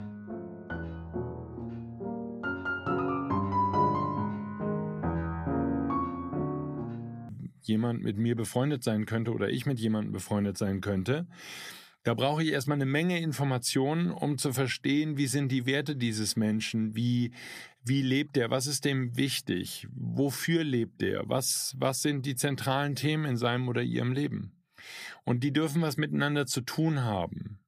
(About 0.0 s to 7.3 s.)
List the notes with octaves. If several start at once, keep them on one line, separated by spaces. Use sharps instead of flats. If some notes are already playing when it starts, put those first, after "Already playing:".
Already playing: G#2
F3 A3
E2 F#6
B2 F#3 A3
A#2
G3 A#3
F#2 F6
F6
C#3 F#3 B3 E6
D#6
D6
G2 C6
B5
D3 F3 G#3 B5
C6
G#2
D#3 G#3
E2
C#3 F3 A#3
F2 C#6
D3 F#3 A3
A#2